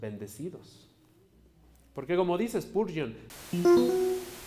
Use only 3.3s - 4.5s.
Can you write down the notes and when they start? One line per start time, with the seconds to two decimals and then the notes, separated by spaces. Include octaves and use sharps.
3.53 F3
3.65 F4
3.77 B3
3.89 F#4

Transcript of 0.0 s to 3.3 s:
bendecidos. Porque como dice Spurgeon,